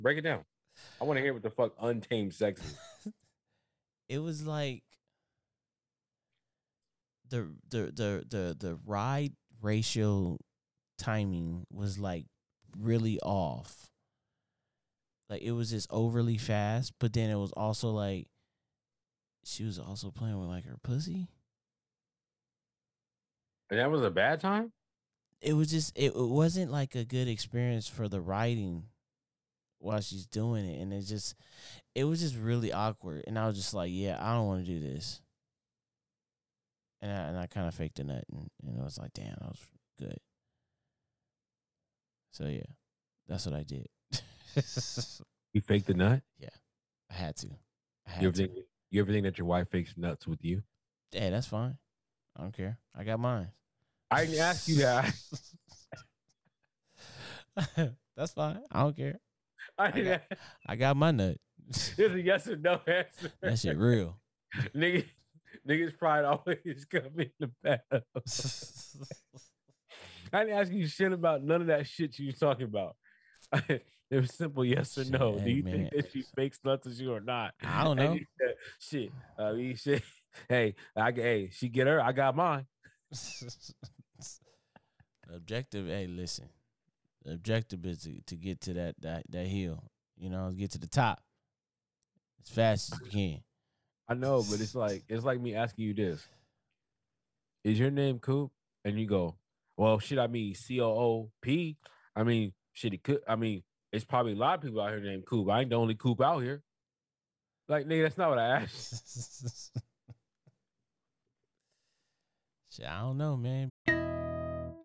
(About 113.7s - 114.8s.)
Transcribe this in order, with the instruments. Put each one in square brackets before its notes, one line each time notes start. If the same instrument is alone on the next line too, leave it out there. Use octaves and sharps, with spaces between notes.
[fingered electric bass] E2 B2 [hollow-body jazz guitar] E4 [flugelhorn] D#5 [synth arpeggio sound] A#6